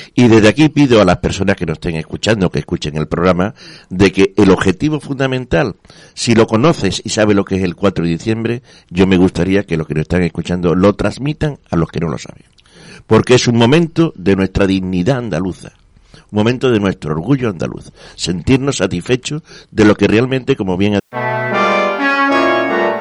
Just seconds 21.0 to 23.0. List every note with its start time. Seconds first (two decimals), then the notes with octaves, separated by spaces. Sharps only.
21.13 B2 A3
21.51 G3 G#3 B3 F4 A4 D5
21.99 C#4
22.29 A#2 C#4 E4 C#5 D#5
22.68 A#2 G3 A3 F#4 B4 A#5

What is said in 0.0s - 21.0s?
y desde aquí pido a las personas que nos estén escuchando, que escuchen el programa, de que el objetivo fundamental, si lo conoces y sabes lo que es el 4 de diciembre, yo me gustaría que los que nos están escuchando lo transmitan a los que no lo saben. Porque es un momento de nuestra dignidad andaluza un momento de nuestro orgullo andaluz, sentirnos satisfechos de lo que realmente, como bien ha